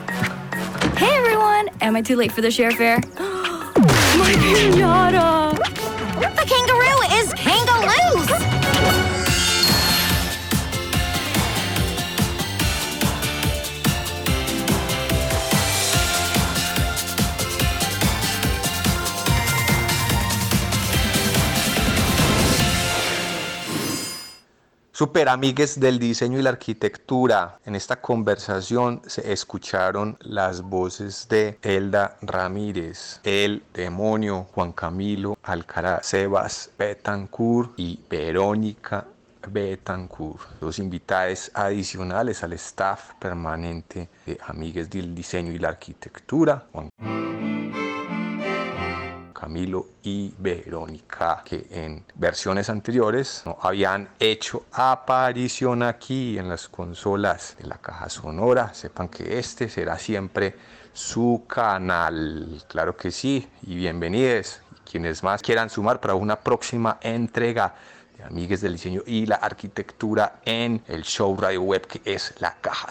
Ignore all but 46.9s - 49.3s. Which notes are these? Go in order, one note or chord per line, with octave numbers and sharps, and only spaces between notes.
A2 E3 G3 C4 G4
E3 A3 D4
G3 D4 A4 C5
F3 A3 D4
F3 A3 C4 G4 D5
F2 C3 F3 C4 G4